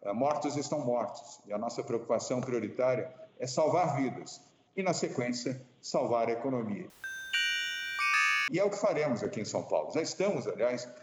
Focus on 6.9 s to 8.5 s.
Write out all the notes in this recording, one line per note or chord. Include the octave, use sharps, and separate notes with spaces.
G6
F#6 G6 A#6 D7 F7 F#7
D6 C#7 D#7
D#6 G#6 A6 C#7 D7 E7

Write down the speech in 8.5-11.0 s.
E é o que faremos aqui em São Paulo. Já estamos, aliás,